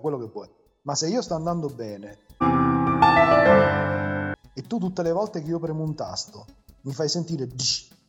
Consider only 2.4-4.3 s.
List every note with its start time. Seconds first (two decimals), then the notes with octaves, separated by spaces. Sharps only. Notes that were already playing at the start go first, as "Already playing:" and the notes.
Already playing: E2 C3 E3 D6
2.87 D6
3.02 A5
3.16 E5
3.31 D5
3.46 G2 D3 C5